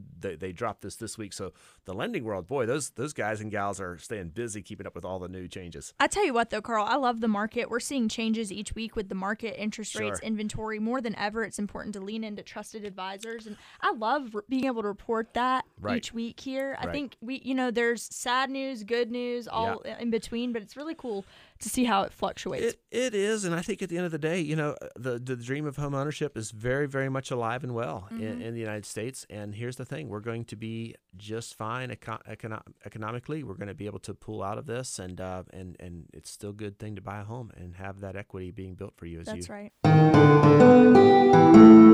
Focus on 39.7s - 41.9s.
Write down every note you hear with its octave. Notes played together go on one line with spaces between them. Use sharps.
D#3
D3
D3
B3
G4
E3
A3